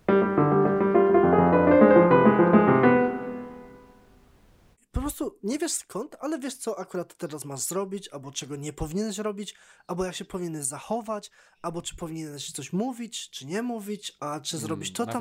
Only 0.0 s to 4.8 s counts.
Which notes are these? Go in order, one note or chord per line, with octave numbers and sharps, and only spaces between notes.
G3
G3
D3
G3
G3
G3
G3 F4
G3 F4
F2
G#4
F2
D4 B4
D4 C5
G#3
C5
F3
C3 B4
G#3
F3
G#3
C3
B3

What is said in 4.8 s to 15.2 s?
po prostu nie wiesz skąd, ale wiesz, co akurat teraz masz zrobić, albo czego nie powinieneś robić, albo jak się powinieneś zachować, albo czy powinieneś coś mówić, czy nie mówić, a czy zrobić to Nawet tam.